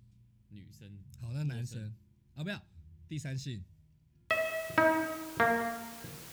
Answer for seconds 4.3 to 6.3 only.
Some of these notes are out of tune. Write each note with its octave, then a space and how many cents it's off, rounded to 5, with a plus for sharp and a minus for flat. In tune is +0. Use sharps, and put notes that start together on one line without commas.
E5 -35
D#4 +40
A#3 -15